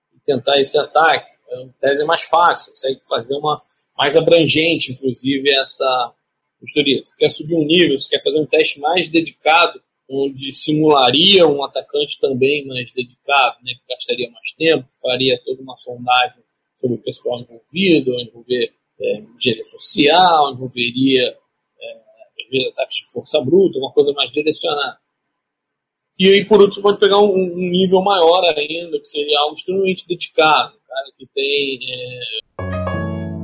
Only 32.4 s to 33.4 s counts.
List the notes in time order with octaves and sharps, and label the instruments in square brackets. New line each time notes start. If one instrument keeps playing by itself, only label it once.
[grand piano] F#2 [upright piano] C#5
[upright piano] D#5
C#5
[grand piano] E3 A3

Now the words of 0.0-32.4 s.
Tentar esse ataque. A tese é mais fácil, consegue fazer uma mais abrangente, inclusive, essa história. Você quer subir um nível, você quer fazer um teste mais dedicado, onde simularia um atacante também mais dedicado, né? Que gastaria mais tempo, faria toda uma sondagem sobre o pessoal envolvido, envolver é, engenharia social, envolveria é, ataques de força bruta, uma coisa mais direcionada. E aí, por último, pode pegar um, um, nível maior ainda, que seria algo extremamente dedicado, cara que tem, é,